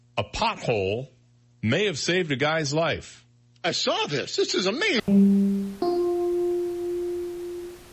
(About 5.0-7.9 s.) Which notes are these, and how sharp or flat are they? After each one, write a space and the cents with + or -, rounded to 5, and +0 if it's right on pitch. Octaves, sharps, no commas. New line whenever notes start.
G3 +20
F4 +10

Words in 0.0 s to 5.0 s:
A pothole may have saved a guy's life. I saw this. This is amazing.